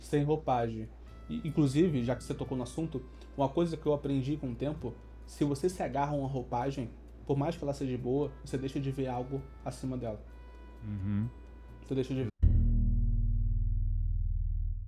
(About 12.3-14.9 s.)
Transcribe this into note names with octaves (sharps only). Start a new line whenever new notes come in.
D#1 G2